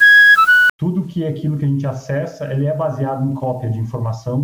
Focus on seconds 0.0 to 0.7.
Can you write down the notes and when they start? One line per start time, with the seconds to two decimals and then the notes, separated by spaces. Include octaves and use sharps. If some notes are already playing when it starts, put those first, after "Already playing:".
0.01 G#6
0.37 E6
0.47 F#6